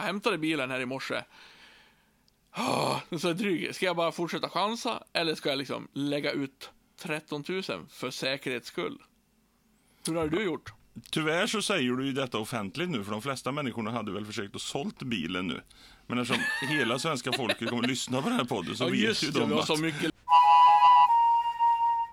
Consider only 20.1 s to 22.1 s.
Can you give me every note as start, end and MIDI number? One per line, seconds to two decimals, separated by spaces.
20.29 21.05 80
20.29 21.05 83
21.07 22.07 82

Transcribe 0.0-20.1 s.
hämtade bilen här i morse. Ah, så är dryg. Ska jag bara fortsätta chansa eller ska jag liksom lägga ut 13 000 för säkerhets skull? Hur har du gjort? Tyvärr så säger du ju detta offentligt nu, för de flesta människorna hade väl försökt att sålt bilen nu. Men eftersom hela svenska folket kommer att lyssna på den här podden så Ja vet ju det, de vi har att så mycket